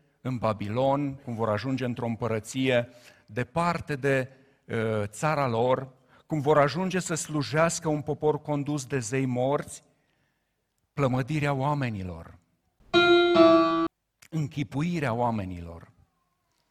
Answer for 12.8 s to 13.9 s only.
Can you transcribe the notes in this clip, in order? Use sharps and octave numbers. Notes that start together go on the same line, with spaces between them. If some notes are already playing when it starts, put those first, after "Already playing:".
F4
E3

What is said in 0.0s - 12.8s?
în Babilon, cum vor ajunge într-o împărăție departe de uh, țara lor, cum vor ajunge să slujească un popor condus de zei morți, plămădirea oamenilor,